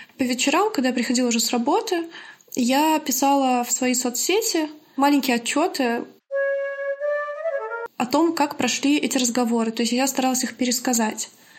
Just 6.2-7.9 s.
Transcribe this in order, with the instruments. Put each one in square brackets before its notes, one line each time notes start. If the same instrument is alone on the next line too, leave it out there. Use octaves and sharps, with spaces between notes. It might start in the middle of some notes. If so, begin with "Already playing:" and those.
[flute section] C#5
D5
D#5
E5
C#5
A4
A#4